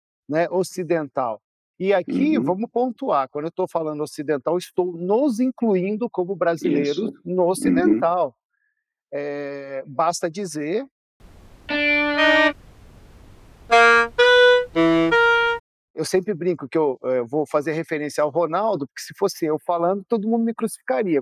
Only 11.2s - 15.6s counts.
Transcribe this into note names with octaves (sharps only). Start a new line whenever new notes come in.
D4
D#4 D#5
A#3
B4
E3
A#4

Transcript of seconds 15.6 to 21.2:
eu sempre brinco que eu, eu, vou fazer referência ao Ronaldo, porque se fosse eu falando, todo mundo me crucificaria.